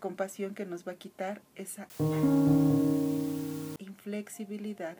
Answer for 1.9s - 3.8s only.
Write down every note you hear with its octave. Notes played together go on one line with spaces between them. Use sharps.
D#3
C#4
D#3
D#3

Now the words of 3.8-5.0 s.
inflexibilidad,